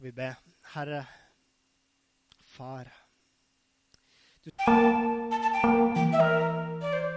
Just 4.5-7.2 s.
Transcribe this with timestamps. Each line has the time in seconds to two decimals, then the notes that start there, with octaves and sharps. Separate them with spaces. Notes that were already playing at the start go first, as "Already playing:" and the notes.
4.59 G5
4.67 A#3 A5
5.31 A5
5.42 A5
5.53 G5
5.64 A#3
5.95 E3 G5
6.13 E5
6.20 A#4
6.82 D5
6.93 C5